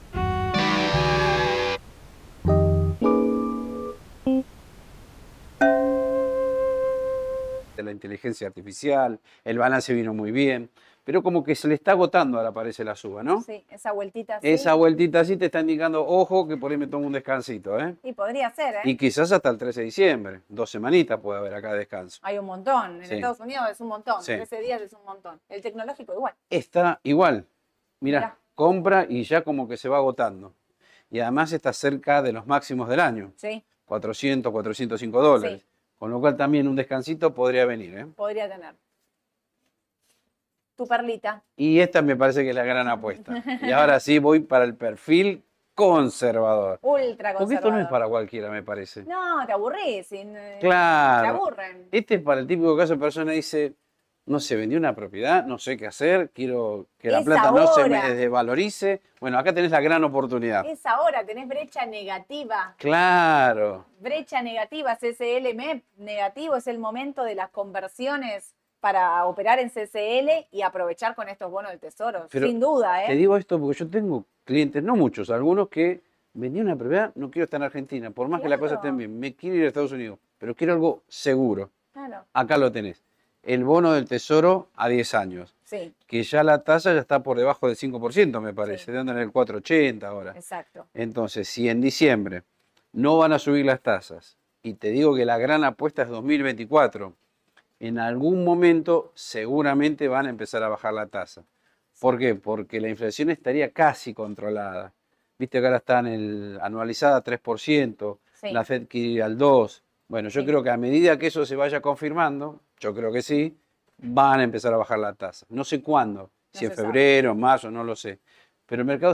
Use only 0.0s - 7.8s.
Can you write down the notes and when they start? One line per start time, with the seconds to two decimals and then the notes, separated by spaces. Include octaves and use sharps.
0.14 G#1 E2 G2 F#4
0.54 D#3 F#3 G#3 D#4 B4 D5
0.92 C2 D3 E3 F#4 G#5
2.45 F2 D#3 G4 D#5
3.01 A#3 C#4 D#4 G#4 B4 D6
4.27 C4
5.61 C#4 C5 E5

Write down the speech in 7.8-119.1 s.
de la inteligencia artificial. El balance vino muy bien. Pero como que se le está agotando ahora parece la suba, ¿no? Sí, esa vueltita así. Esa vueltita así te está indicando, ojo, que por ahí me tomo un descansito, ¿eh? Y podría ser, ¿eh? Y quizás hasta el 13 de diciembre, dos semanitas puede haber acá de descanso. Hay un montón. En Sí. Estados Unidos es un montón. Sí. 13 días es un montón. El tecnológico igual. Está igual, mira, Mirá. compra y ya como que se va agotando. Y además está cerca de los máximos del año, Sí, 400, 405 dólares. Sí. Con lo cual también un descansito podría venir, ¿eh? podría tener. Tu perlita. Y esta me parece que es la gran apuesta. Y ahora sí voy para el perfil conservador. Ultra Porque esto no es conservador. para cualquiera, me parece. No, te aburrís. Claro. Te aburren. Este es para el típico caso de persona que dice, no sé, vendí una propiedad, no sé qué hacer, quiero que la Es plata no se me desvalorice. Bueno, acá tenés la gran oportunidad. Es ahora, tenés brecha negativa. Claro. Brecha negativa, CCL MEP negativo, es el momento de las conversiones para operar en CCL y aprovechar con estos bonos del tesoro. Pero Sin duda, Te ¿eh? digo esto porque yo tengo clientes, no muchos, algunos que vendí una propiedad, no quiero estar en Argentina, por más que la cosa esté Claro. bien, me quiero ir a Estados Unidos, pero quiero algo seguro. Claro, Acá lo tenés. El bono del tesoro a 10 años, sí, que ya la tasa ya está por debajo del 5%, me parece, Sí. de andar en el 480 ahora. exacto. Entonces, si en diciembre no van a subir las tasas, y te digo que la gran apuesta es 2024, en algún momento seguramente van a empezar a bajar la tasa. ¿Por qué? Porque la inflación estaría casi controlada. Viste que ahora está en el anualizada 3%, Sí. la Fed quiere ir al 2%. Bueno, yo Sí. creo que a medida que eso se vaya confirmando, yo creo que sí, van a empezar a bajar la tasa. No sé cuándo, si en se sabe. febrero, mayo, no lo sé. Pero el mercado